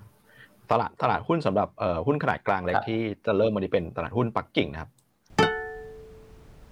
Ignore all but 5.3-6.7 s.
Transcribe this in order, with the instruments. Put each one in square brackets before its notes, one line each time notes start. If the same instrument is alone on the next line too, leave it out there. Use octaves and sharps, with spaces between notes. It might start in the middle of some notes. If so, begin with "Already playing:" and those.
[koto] A4 F#5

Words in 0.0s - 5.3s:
ตลาดตลาดหุ้นสำหรับหุ้นขนาดกลางเล็กที่จะเริ่มมาดีเป็นตลาดหุ้นปักกิ่งนะครับ